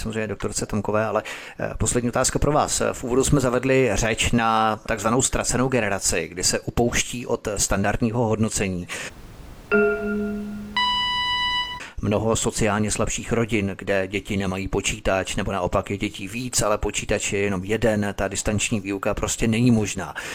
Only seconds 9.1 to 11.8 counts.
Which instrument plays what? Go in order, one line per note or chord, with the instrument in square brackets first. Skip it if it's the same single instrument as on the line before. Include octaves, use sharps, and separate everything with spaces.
[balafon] G#3 G#4
[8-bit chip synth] B5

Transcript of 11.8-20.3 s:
mnoho sociálně slabších rodin, kde děti nemají počítač, nebo naopak je dětí víc, ale počítač je jenom jeden, ta distanční výuka prostě není možná.